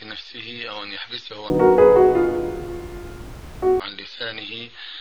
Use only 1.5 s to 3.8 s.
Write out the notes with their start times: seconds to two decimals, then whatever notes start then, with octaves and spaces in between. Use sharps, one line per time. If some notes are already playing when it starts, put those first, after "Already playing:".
Already playing: D3 F#3 B3 D#4
1.59 F#4 A#4
1.78 G#4 B4
1.96 F#4
2.15 F4
3.62 F#4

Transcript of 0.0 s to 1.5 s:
نفسه أو أن يحبسه